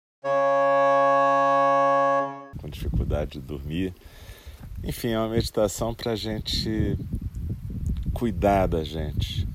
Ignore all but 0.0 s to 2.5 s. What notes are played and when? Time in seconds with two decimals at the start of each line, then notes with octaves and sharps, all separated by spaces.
0.24 C#3 C#5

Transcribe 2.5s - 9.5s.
com dificuldade de dormir. Enfim, é uma meditação para a gente cuidar da gente.